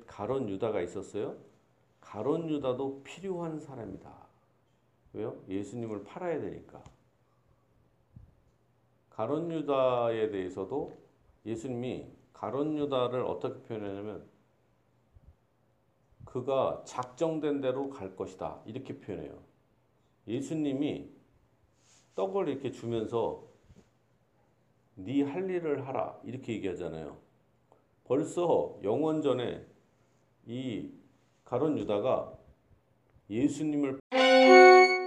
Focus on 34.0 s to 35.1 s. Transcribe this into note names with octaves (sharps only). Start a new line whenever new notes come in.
C4 F#5
F#4 C#7